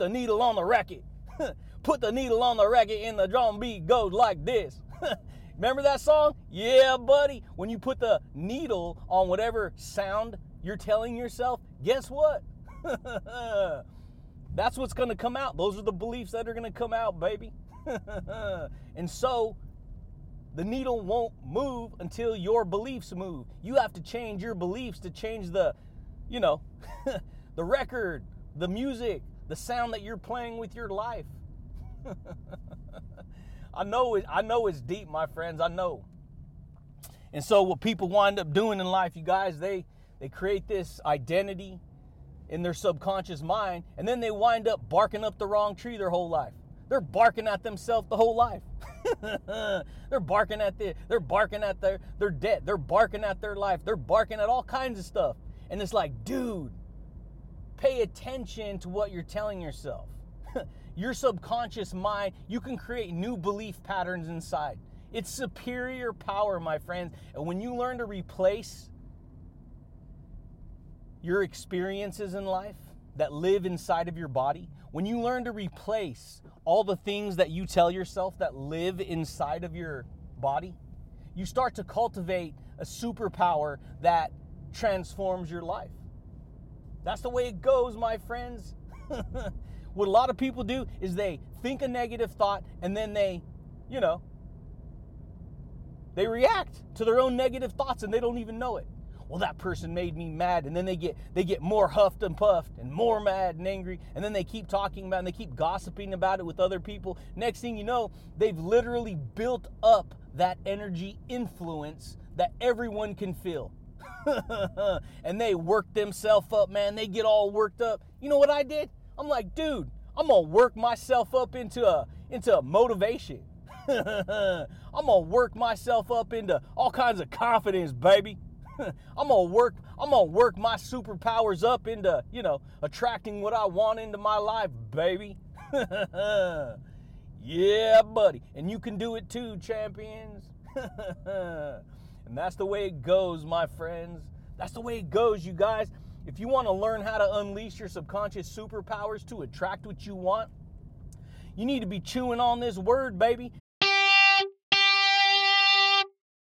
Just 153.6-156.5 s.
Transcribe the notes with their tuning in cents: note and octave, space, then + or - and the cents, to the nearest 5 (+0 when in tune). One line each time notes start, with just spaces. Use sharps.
G4 +10
G4 +15